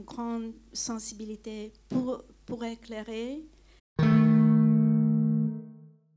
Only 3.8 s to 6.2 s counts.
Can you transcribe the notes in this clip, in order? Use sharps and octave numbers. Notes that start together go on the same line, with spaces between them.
D#3 A3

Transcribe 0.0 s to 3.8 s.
grande sensibilité pour, pour éclairer